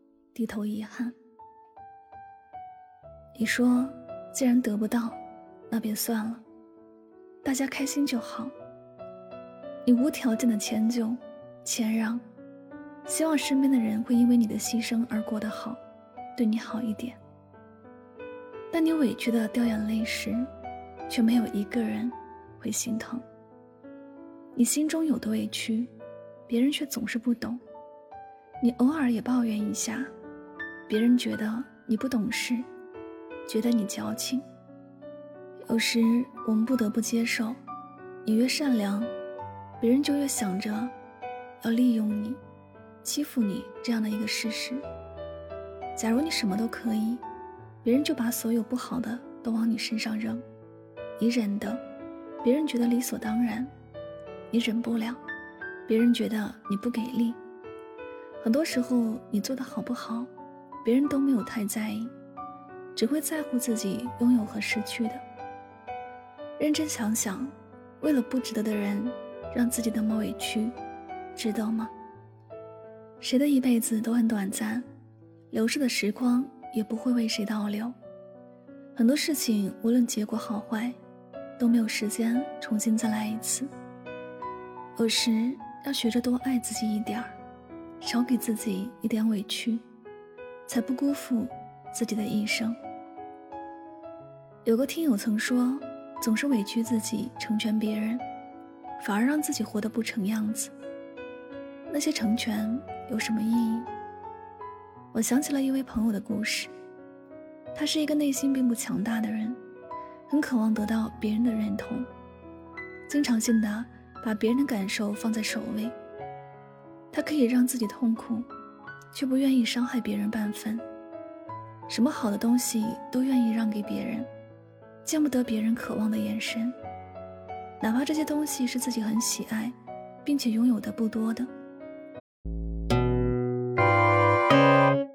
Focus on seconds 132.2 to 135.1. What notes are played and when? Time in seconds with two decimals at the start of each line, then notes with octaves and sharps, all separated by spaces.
132.45 A1
132.90 B2
133.78 G#2 F4 B4 D5 G5
134.50 C#3 C#4 C5 D#5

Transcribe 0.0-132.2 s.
低头遗憾。你说，既然得不到，那便算了，大家开心就好。你无条件的迁就、谦让，希望身边的人会因为你的牺牲而过得好，对你好一点。但你委屈的掉眼泪时，却没有一个人会心疼。你心中有的委屈，别人却总是不懂。你偶尔也抱怨一下，别人觉得你不懂事，觉得你矫情。有时我们不得不接受，你越善良。别人就越想着要利用你、欺负你这样的一个事实。假如你什么都可以，别人就把所有不好的都往你身上扔。你忍的，别人觉得理所当然；你忍不了，别人觉得你不给力。很多时候，你做的好不好，别人都没有太在意，只会在乎自己拥有和失去的。认真想想，为了不值得的人。让自己那么委屈，值得吗？谁的一辈子都很短暂，流逝的时光也不会为谁倒流。很多事情无论结果好坏，都没有时间重新再来一次。有时要学着多爱自己一点儿，少给自己一点委屈，才不辜负自己的一生。有个听友曾说，总是委屈自己成全别人。反而让自己活得不成样子。那些成全有什么意义？我想起了一位朋友的故事。他是一个内心并不强大的人，很渴望得到别人的认同，经常性的把别人的感受放在首位。他可以让自己痛苦，却不愿意伤害别人半分。什么好的东西都愿意让给别人，见不得别人渴望的眼神。哪怕这些东西是自己很喜爱，并且拥有的不多的，